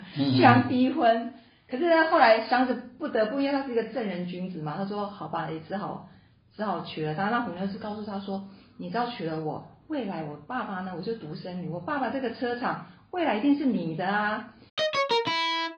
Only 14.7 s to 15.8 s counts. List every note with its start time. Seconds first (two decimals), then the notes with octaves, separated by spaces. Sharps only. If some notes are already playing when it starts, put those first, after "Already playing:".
14.79 D#5
14.95 C#5
15.11 A#4
15.27 E4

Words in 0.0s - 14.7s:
居然逼婚。可是呢，后来祥子不得不，因为他是一个正人君子嘛，他说：“好吧，也只好只好娶了她。”那虎妞是告诉他说：“你只要娶了我，未来我爸爸呢，我是独生女，我爸爸这个车厂未来一定是你的啊。”